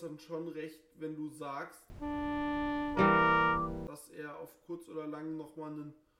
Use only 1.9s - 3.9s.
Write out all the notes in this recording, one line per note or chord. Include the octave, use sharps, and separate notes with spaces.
D4
E3 G3 A#3 A#4 D6